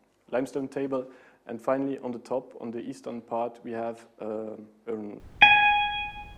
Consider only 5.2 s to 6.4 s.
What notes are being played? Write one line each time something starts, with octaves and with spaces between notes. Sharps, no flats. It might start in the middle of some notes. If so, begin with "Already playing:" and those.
G#5